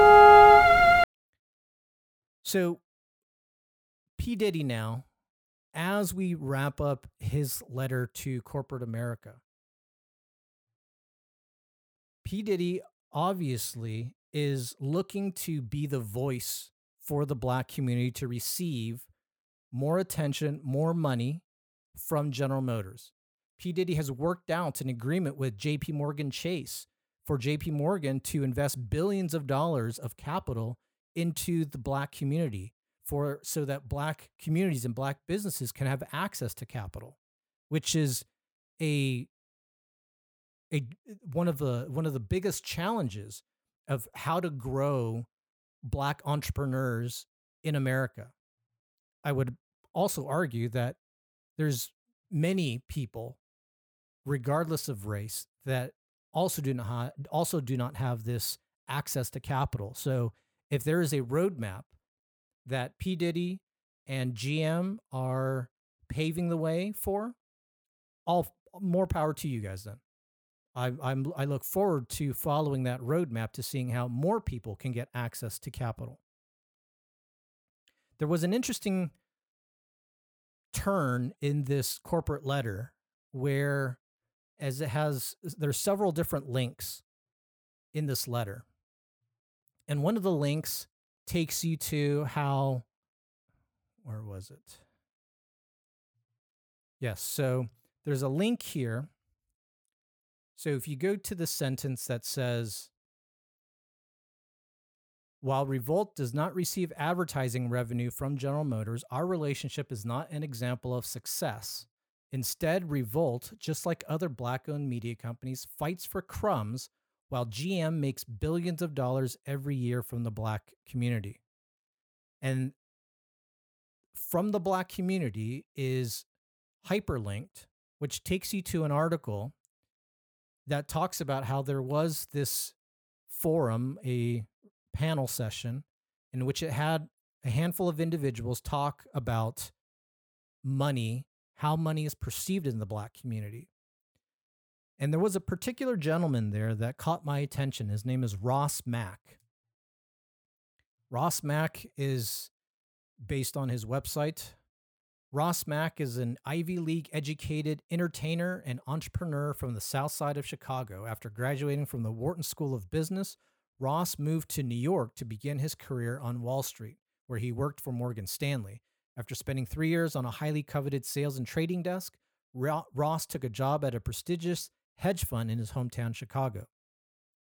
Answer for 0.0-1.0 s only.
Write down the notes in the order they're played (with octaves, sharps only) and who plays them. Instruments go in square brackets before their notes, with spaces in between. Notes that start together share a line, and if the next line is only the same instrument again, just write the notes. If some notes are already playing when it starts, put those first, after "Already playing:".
Already playing: [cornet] G#4 [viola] F5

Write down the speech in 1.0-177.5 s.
So P Diddy now as we wrap up his letter to corporate America P. Diddy obviously is looking to be the voice for the black community to receive more attention, more money from General Motors. P. Diddy has worked out an agreement with JP Morgan Chase for JP Morgan to invest billions of dollars of capital into the black community for so that black communities and black businesses can have access to capital, which is a a one of the one of the biggest challenges of how to grow black entrepreneurs in America. I would also argue that there's many people regardless of race that also do not ha- also do not have this access to capital. So if there is a roadmap that P Diddy and GM are paving the way for, all more power to you guys then. I, I'm, I look forward to following that roadmap to seeing how more people can get access to capital. There was an interesting turn in this corporate letter where, as it has, there's several different links in this letter. And one of the links takes you to how, where was it? Yes. So there's a link here so if you go to the sentence that says, while Revolt does not receive advertising revenue from General Motors, our relationship is not an example of success. Instead, Revolt, just like other black owned media companies, fights for crumbs while GM makes billions of dollars every year from the black community. And from the black community is hyperlinked, which takes you to an article that talks about how there was this forum, a panel session, in which it had a handful of individuals talk about money, how money is perceived in the black community. And there was a particular gentleman there that caught my attention. His name is Ross Mack. Ross Mack is based on his website, Ross Mack is an Ivy League educated entertainer and entrepreneur from the south side of Chicago. After graduating from the Wharton School of Business, Ross moved to New York to begin his career on Wall Street, where he worked for Morgan Stanley. After spending three years on a highly coveted sales and trading desk, Ross took a job at a prestigious hedge fund in his hometown, Chicago.